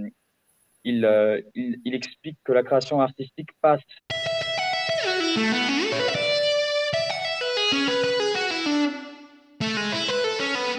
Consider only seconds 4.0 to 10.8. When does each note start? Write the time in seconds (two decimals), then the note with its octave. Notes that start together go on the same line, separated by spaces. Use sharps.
4.11 E5
4.27 E5
4.42 E5
4.58 F#5
4.73 E5
4.89 E5
5.05 F#4
5.20 E4
5.37 A3
5.52 B3
5.68 C#4
5.84 A4
5.92 C#5
5.99 B4
6.08 E5
6.15 D5
6.94 E5
7.10 F#5
7.25 E5
7.41 B4
7.57 G#4
7.72 C#4
7.88 B4
8.04 B4
8.20 G#4
8.35 F#4
8.51 E4
8.66 D4
9.61 A3
9.77 G#3
9.92 E4
10.08 B4
10.24 A4
10.40 C#4
10.55 B3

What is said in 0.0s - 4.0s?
il, il, explique que la création artistique passe